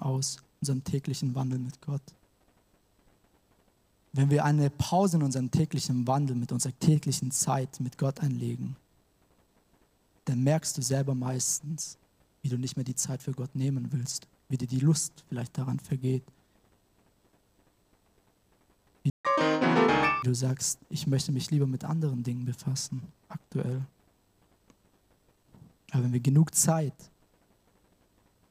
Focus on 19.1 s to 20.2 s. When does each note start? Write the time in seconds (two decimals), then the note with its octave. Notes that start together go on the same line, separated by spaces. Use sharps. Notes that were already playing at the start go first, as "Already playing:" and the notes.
19.25 C#5 C6 D6 A#6
19.37 D#3 C4 D#4
19.61 C#3 E3 F#3 B3 C4
19.75 A3 B3 F4 G4 A4 A#4
19.88 C#2 D#3 D4 G#5
20.03 D6 A6 C#7 D7 E7